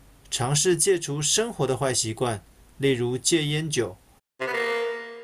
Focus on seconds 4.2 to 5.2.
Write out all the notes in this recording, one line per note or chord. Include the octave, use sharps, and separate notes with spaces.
C3
B3
A#3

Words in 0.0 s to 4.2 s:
尝试戒除生活的坏习惯，例如戒烟酒、